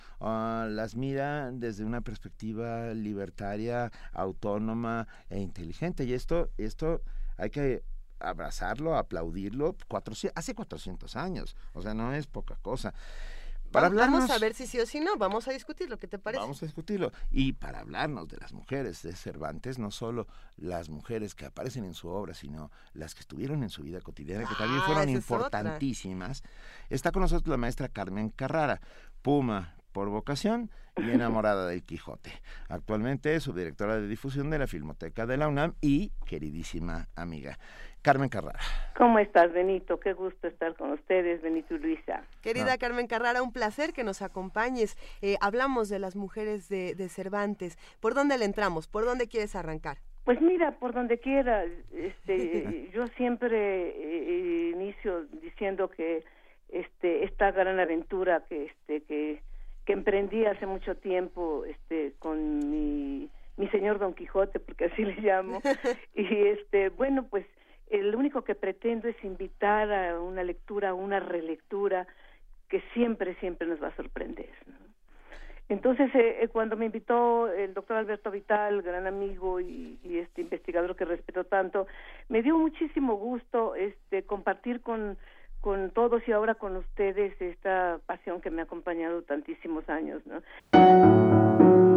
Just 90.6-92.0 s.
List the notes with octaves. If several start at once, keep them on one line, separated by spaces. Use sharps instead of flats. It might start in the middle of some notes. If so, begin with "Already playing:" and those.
F#3 F#5
A2
A2
F#3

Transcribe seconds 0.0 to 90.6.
Ah, las mira desde una perspectiva libertaria, autónoma e inteligente. Y esto, esto hay que abrazarlo, aplaudirlo, hace 400 años, o sea, no es poca cosa. Para vamos a ver si sí o si no, vamos a discutirlo, ¿qué te parece? Vamos a discutirlo. Y para hablarnos de las mujeres de Cervantes, no solo las mujeres que aparecen en su obra, sino las que estuvieron en su vida cotidiana, que también ah, fueron importantísimas, está con nosotros la maestra Carmen Carrara, Puma, por vocación y enamorada del Quijote. Actualmente es subdirectora de difusión de la Filmoteca de la UNAM y queridísima amiga. Carmen Carrara. ¿Cómo estás, Benito? Qué gusto estar con ustedes, Benito y Luisa. Querida ah. Carmen Carrara, un placer que nos acompañes. Eh, hablamos de las mujeres de, Cervantes. ¿Por dónde le entramos? ¿Por dónde quieres arrancar? Pues mira, por donde quiera. Este, yo siempre eh, inicio diciendo que este, esta gran aventura que, este, que que emprendí hace mucho tiempo este con mi mi señor Don Quijote porque así le llamo. Y este bueno pues el único que pretendo es invitar a una lectura a una relectura que siempre siempre nos va a sorprender entonces eh, eh, cuando me invitó el doctor Alberto Vital gran amigo y, y, este investigador que respeto tanto me dio muchísimo gusto este compartir con con todos y ahora con ustedes esta pasión que me ha acompañado tantísimos años, ¿no?